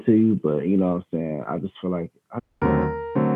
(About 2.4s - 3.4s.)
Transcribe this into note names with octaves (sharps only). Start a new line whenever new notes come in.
D#2 D3 F#3 A3 C4 A#4
D3 F#3 A3 C4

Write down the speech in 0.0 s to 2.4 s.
to you, but you know what I'm saying. I just feel like I